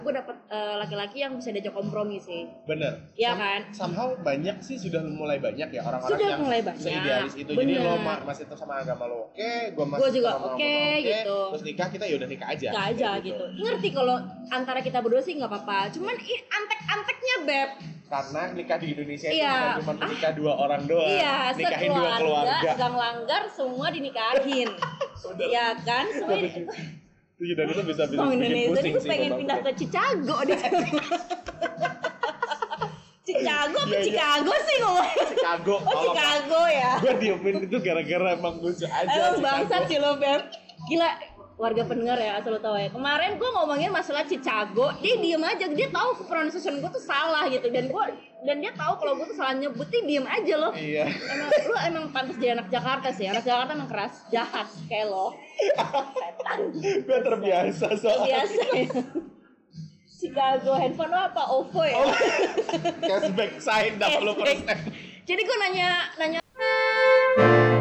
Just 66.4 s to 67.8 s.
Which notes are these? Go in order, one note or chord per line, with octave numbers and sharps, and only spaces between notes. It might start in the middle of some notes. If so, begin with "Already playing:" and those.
A4 C5
A#2 D3 A3 D5